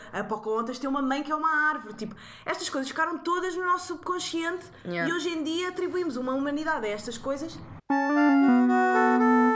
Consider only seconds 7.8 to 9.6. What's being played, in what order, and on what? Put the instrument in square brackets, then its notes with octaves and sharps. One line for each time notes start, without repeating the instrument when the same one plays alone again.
[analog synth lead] C#4 [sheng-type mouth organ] A5
[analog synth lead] D4
[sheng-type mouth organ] F5
[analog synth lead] C#4
[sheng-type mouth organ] F#4
[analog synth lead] B3
[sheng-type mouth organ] F#4
A4
A4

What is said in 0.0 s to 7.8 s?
A Pocahontas tem uma mãe que é uma árvore. Tipo, estas coisas ficaram todas no nosso subconsciente Yeah. e hoje em dia atribuímos uma humanidade a estas coisas